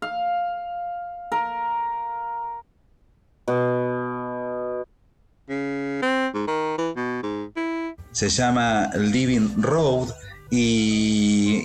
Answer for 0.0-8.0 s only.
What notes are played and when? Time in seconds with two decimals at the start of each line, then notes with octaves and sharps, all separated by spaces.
0.02 F5
1.32 A#4
3.48 B2
5.49 C#3
6.02 C4
6.34 G#2
6.47 D#3
6.78 E3
6.96 B2
7.23 G#2
7.56 E4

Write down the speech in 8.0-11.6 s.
se llama Living Road, y,